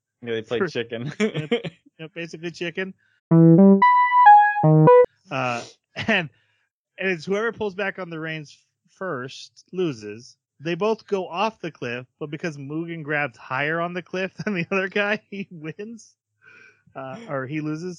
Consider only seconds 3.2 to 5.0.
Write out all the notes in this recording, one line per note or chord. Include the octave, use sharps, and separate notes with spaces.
E3
G3
B5
G#5
D#3
B4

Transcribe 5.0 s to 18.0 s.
Uh, and and it's whoever pulls back on the reins first loses. They both go off the cliff, but because Mugen grabbed higher on the cliff than the other guy, he wins, uh, or he loses.